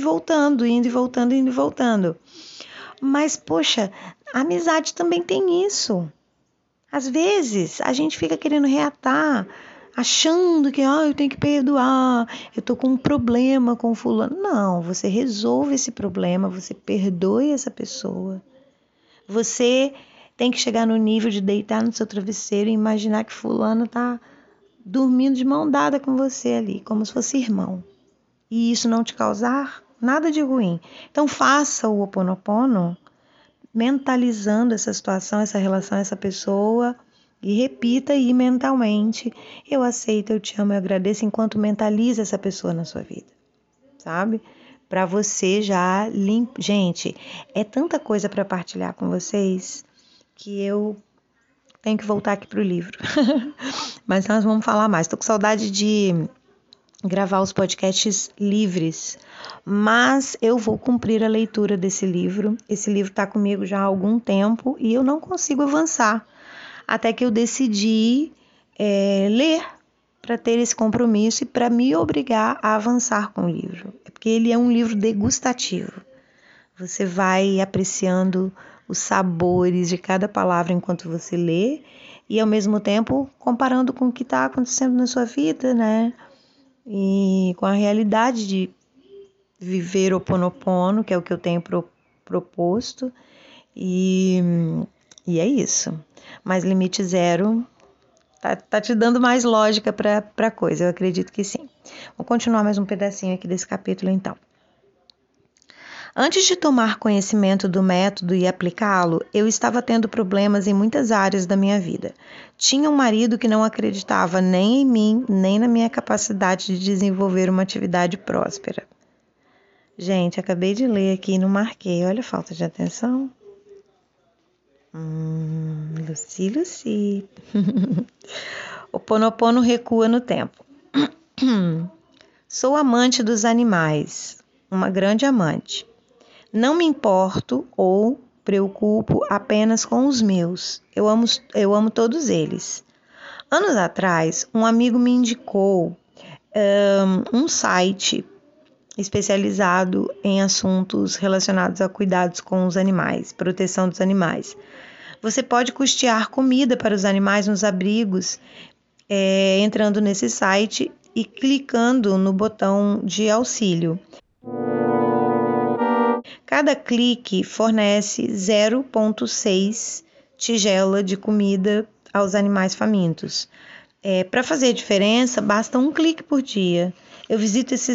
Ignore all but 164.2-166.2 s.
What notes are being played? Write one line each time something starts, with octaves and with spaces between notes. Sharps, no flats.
A#2 D3 B3
A#3 B3 D4 G4 A#4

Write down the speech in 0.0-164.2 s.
voltando, indo e voltando, indo e voltando. Mas, poxa, a amizade também tem isso. Às vezes a gente fica querendo reatar achando que ah, eu tenho que perdoar, eu tô com um problema com fulano. Não, você resolve esse problema, você perdoe essa pessoa. Você tem que chegar no nível de deitar no seu travesseiro e imaginar que fulano tá dormindo de mão dada com você ali, como se fosse irmão. E isso não te causar nada de ruim. Então faça o oponopono mentalizando essa situação, essa relação, essa pessoa e repita aí mentalmente: Eu aceito, eu te amo, eu agradeço, enquanto mentaliza essa pessoa na sua vida, sabe? Para você já limpa. Gente, é tanta coisa para partilhar com vocês que eu tenho que voltar aqui pro livro. Mas nós vamos falar mais. Tô com saudade de gravar os podcasts livres, mas eu vou cumprir a leitura desse livro. Esse livro está comigo já há algum tempo e eu não consigo avançar até que eu decidi é, ler para ter esse compromisso e para me obrigar a avançar com o livro. É porque ele é um livro degustativo. Você vai apreciando os sabores de cada palavra enquanto você lê e ao mesmo tempo comparando com o que está acontecendo na sua vida, né? E com a realidade de viver o Ponopono, que é o que eu tenho pro, proposto. E, e é isso. Mas limite zero tá, tá te dando mais lógica para a coisa, eu acredito que sim. Vou continuar mais um pedacinho aqui desse capítulo então. Antes de tomar conhecimento do método e aplicá-lo, eu estava tendo problemas em muitas áreas da minha vida. Tinha um marido que não acreditava nem em mim, nem na minha capacidade de desenvolver uma atividade próspera. Gente, acabei de ler aqui e não marquei. Olha a falta de atenção. Hum, Luci, Luci. o Ponopono recua no tempo. Sou amante dos animais, uma grande amante. Não me importo ou preocupo apenas com os meus. Eu amo, eu amo todos eles. Anos atrás, um amigo me indicou um, um site especializado em assuntos relacionados a cuidados com os animais, proteção dos animais. Você pode custear comida para os animais nos abrigos é, entrando nesse site e clicando no botão de auxílio.